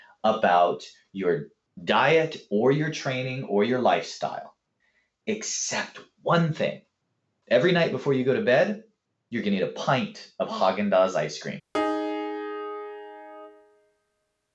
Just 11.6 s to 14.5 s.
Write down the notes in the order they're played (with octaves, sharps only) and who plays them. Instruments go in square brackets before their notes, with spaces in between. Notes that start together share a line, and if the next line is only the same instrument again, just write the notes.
[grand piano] D#4 G#4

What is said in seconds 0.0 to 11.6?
about your diet or your training or your lifestyle? except one thing. Every night before you go to bed, you're gonna eat a pint of Haagen Dazs ice cream.